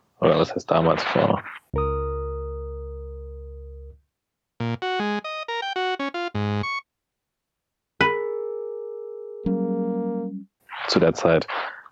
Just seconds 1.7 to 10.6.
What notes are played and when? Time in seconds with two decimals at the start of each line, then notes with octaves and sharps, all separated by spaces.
1.74 C#2 A#4 D#6
4.60 A#2
4.82 F#4
4.99 G#3
5.24 D#5
5.48 A#4
5.62 G5
5.76 F#4
5.99 C#4
6.14 F4
6.35 G#2
6.63 C#6
8.01 G#4 A#4 B4
9.46 F#3 G3 A#3 C#4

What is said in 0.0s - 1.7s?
oder was heißt damals, vor,